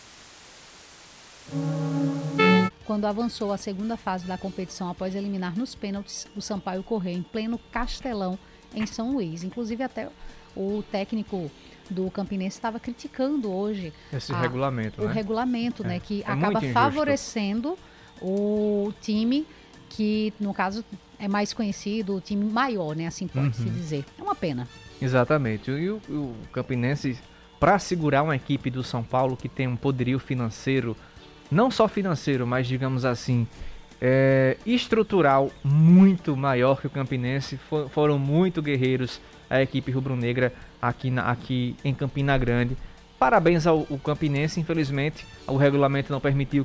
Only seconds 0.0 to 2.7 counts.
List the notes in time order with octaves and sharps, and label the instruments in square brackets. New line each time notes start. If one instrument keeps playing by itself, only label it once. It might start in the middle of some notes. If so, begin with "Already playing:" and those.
[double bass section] D3 D#3 C#4
[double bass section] A2 F#3 [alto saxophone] A4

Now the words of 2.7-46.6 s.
quando avançou à segunda fase da competição após eliminar nos pênaltis o Sampaio Correia em pleno Castelão, em São Luís. Inclusive, até o técnico do Campinense estava criticando hoje esse a, regulamento, o né? regulamento, é. né, que é acaba favorecendo o time que no caso é mais conhecido, o time maior, né, assim pode uhum. se dizer. É uma pena. Exatamente. E o, o Campinense para segurar uma equipe do São Paulo que tem um poderio financeiro, não só financeiro, mas digamos assim, é, estrutural muito maior que o Campinense, for, foram muito guerreiros a equipe rubro-negra aqui, aqui em Campina Grande. Parabéns ao, ao Campinense, infelizmente o regulamento não permitiu